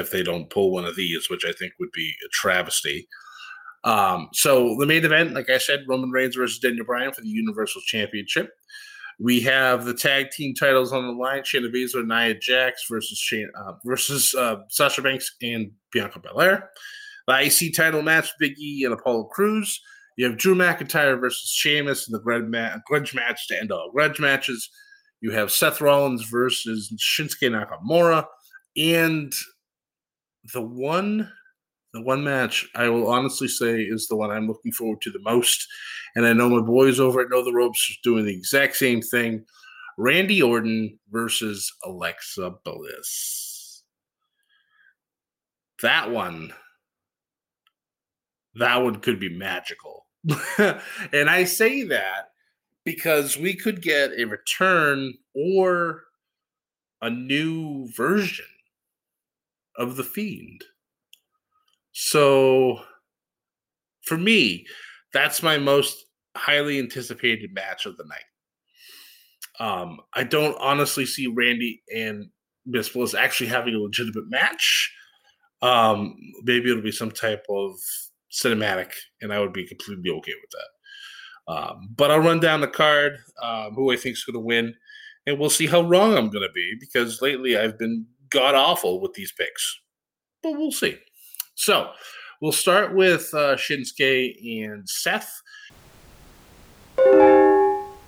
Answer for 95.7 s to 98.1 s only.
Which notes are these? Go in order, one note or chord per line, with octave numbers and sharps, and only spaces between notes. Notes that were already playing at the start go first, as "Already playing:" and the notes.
C5
G4
D#4
G#5
G4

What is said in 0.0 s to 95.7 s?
if they don't pull one of these, which I think would be a travesty. Um, so the main event, like I said, Roman Reigns versus Daniel Bryan for the Universal Championship. We have the tag team titles on the line: Shayna Baszler, Nia Jax versus Shane, uh, versus uh, Sasha Banks and Bianca Belair. The IC title match: Big E and Apollo Crews. You have Drew McIntyre versus Sheamus in the grudge, grudge match to end all grudge matches. You have Seth Rollins versus Shinsuke Nakamura, and the one the one match I will honestly say is the one I'm looking forward to the most. And I know my boys over at Know the Ropes are doing the exact same thing. Randy Orton versus Alexa Bliss. That one, that one could be magical. and I say that because we could get a return or a new version of the Fiend. So for me, that's my most highly anticipated match of the night. Um, I don't honestly see Randy and Miss Bliss actually having a legitimate match. Um, maybe it'll be some type of cinematic, and I would be completely okay with that. Um, but I'll run down the card, um, who I think is going to win, and we'll see how wrong I'm going to be because lately I've been god awful with these picks. But we'll see. So we'll start with uh, Shinsuke and Seth.